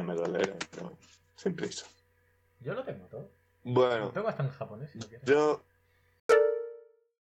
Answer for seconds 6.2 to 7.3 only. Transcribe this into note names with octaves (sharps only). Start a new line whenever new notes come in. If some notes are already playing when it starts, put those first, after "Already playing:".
A4 A#4 D5